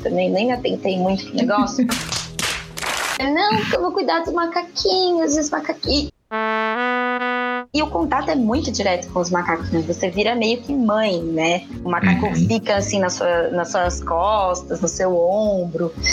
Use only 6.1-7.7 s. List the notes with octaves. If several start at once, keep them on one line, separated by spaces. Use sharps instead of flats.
A3
B3
B3